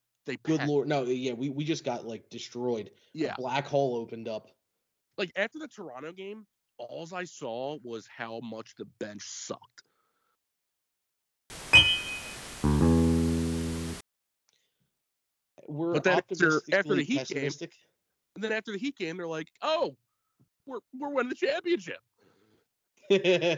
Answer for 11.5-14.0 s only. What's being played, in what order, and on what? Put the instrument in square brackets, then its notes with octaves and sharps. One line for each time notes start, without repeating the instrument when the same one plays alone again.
[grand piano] D#7 F#7 G7
[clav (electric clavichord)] D2
E2 G#5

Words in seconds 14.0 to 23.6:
We're But then after- after the Heat game- And then after the Heat game, they're like, "Oh, we're we're winning the championship."